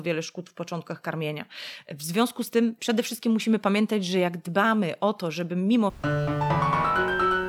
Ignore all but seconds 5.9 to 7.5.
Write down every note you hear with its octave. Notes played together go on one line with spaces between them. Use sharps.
D3
D3
A5
E2 B5
C#6
F#1 C#6
E6
F#3 F#6
G6
F#3 E6
F#6